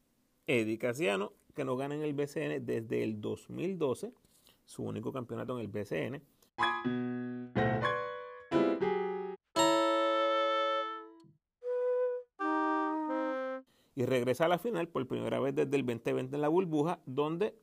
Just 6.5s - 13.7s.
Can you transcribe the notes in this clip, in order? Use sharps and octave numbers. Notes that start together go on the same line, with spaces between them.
G#5 B5 C6 D6 D#6 G#6
B2
D1 B1 A3 C5 F#5 A#6
B4 D5 C6 C#6 G#6
G3 G#3 B3 C4 E4 F4
F#3 G4 G#4
E4 A4 C#5 A#5
B4
D#4 G4
C4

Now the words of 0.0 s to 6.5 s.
Eddie Casiano, que no gana en el BCN desde el 2012, su único campeonato en el BCN,